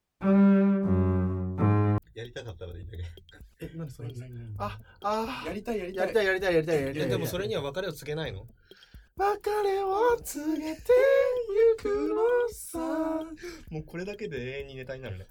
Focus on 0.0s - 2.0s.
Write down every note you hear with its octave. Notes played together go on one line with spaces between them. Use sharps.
G3
F#2
G#2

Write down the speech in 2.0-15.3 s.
やりたかったらいいだけ。え、何それ？あ、あ、あやりたいやりやたい。りたいやりたいやりたいやりたい。えでもそれには別れを告げないの？別れを告げてゆくのさ。もうこれだけで永遠にネタになるね。